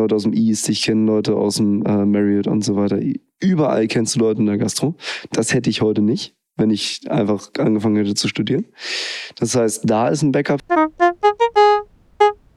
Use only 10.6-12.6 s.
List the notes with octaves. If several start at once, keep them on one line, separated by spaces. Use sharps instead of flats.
F4
D#4
F4
G#4
A#4
G#4
G#4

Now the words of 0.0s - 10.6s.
Leute aus dem East. Ich kenne Leute aus dem äh, Marriott und so weiter. Überall kennst du Leute in der Gastro. Das hätte ich heute nicht, wenn ich einfach angefangen hätte zu studieren. Das heißt, da ist ein Backup